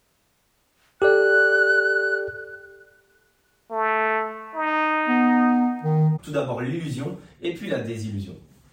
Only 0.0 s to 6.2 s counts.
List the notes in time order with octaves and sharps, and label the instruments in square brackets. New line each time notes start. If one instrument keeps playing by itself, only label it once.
[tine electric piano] G4 A4 D5 [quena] F#6
[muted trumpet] A3
D#4
[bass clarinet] B3
D#3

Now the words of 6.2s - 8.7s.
Tout d'abord l'illusion et puis la désillusion.